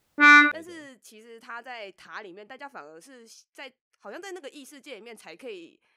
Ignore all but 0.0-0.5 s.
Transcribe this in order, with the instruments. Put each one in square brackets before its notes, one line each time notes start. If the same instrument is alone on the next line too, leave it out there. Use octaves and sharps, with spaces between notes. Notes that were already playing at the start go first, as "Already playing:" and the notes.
[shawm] D4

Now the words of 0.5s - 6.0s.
但是其实他在塔里面，大家反而是在好像在那个异世界里面才可以